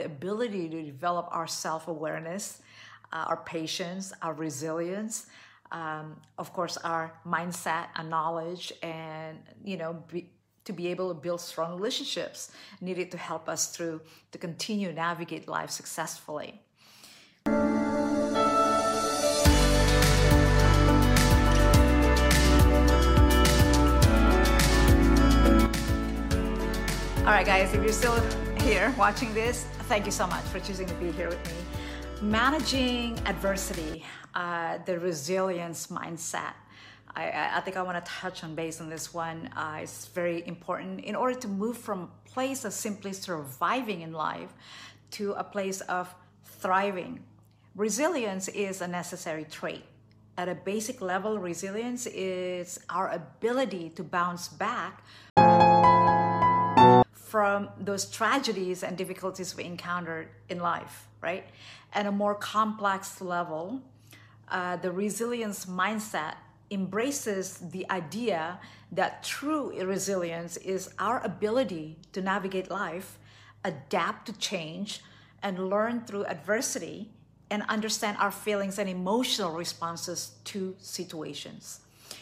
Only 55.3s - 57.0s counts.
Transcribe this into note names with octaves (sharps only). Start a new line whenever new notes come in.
A2 F3 A3 G#5
G#5
B5
G#5
B5
B2 F#3 B3 A5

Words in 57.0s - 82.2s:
from those tragedies and difficulties we encountered in life, right? At a more complex level, uh, the resilience mindset embraces the idea that true resilience is our ability to navigate life, adapt to change, and learn through adversity and understand our feelings and emotional responses to situations.